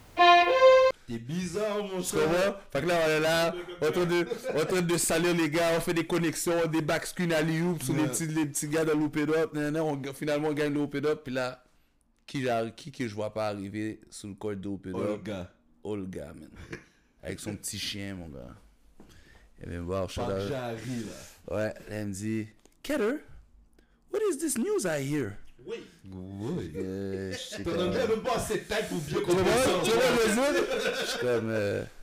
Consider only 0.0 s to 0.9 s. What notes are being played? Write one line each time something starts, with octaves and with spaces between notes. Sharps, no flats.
F4
C5